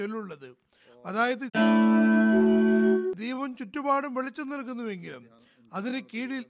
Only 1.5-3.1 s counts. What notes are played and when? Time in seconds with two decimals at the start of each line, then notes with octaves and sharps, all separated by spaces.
1.55 A3 D4 E4
2.31 F#4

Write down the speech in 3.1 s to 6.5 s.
ദീപം ചുറ്റുപാടും വെളിച്ചം നൽകുന്നുവെങ്കിലും അതിന് കീഴിൽ